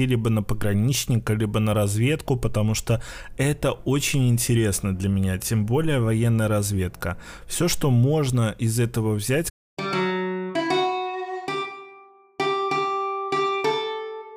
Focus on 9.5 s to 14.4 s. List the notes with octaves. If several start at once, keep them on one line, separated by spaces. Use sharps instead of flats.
G3
F#3
E4
F#4
G4
G4
G4
G4
A4